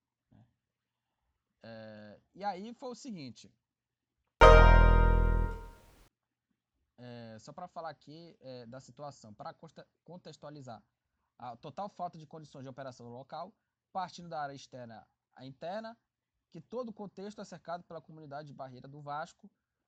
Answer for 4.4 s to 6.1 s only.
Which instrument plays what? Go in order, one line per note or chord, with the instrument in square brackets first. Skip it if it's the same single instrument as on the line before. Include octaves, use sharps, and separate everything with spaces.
[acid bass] E1 [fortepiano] A#4 C5 D#5